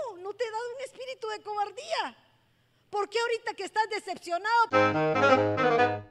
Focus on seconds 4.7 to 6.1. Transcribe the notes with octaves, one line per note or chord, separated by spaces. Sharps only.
G#2 C4
D#3
G#2 C4
C#4
C4
G#2
D#3 C4
B3
A#3
G#2 B3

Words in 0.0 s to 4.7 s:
no te he dado un espíritu de cobardía. ¿Por qué ahorita que estás decepcionado?